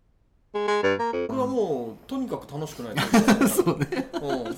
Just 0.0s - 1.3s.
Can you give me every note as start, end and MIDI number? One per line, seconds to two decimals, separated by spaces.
0.54 0.64 56
0.68 0.79 56
0.83 0.94 43
0.99 1.10 58
1.13 1.27 41